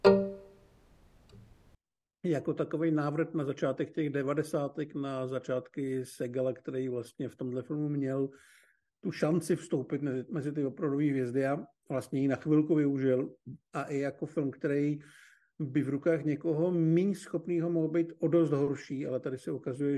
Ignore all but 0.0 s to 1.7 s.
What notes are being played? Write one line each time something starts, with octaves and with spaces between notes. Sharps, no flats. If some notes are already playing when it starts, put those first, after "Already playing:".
G3 A#4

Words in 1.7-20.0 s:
jako takový návrat na začátek těch devadesátek, na začátky Segala, který vlastně v tomhle filmu měl tu šanci vstoupit mezi, mezi ty opravdové hvězdy a vlastně ji na chvilku využil a i jako film, který by v rukách někoho méně schopného mohl být o dost horší, ale tady se ukazuje,